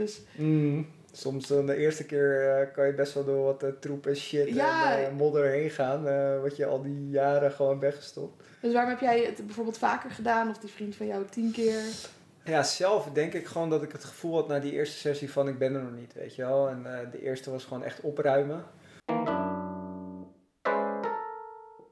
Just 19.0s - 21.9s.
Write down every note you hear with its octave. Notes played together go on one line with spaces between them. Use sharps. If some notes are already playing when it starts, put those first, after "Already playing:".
D#3 E3 A#3
F#2 D4 E4 E5
G#3 C#4 B4 C5 D5 E5
A4 A#4